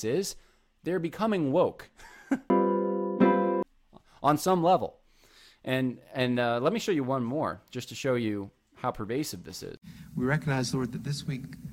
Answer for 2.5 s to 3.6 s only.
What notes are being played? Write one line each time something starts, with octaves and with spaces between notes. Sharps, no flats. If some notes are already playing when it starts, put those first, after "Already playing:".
Already playing: G3 C4 F4 B4
G3 C4 F4 B4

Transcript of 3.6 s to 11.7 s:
on some level. And and uh, let me show you one more, just to show you how pervasive this is. We recognize, Lord, that this week